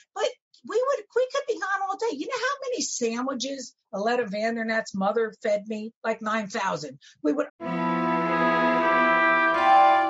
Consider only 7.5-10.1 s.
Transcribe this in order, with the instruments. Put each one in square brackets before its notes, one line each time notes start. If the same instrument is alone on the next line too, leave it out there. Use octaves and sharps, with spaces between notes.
[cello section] F3 B3 [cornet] E4
[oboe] G#4
G4
[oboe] F4 [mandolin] F#4 G5 [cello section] D5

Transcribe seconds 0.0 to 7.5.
But we would, we could be gone all day. You know how many sandwiches Aletta Vandernet's mother fed me? Like 9,000. We would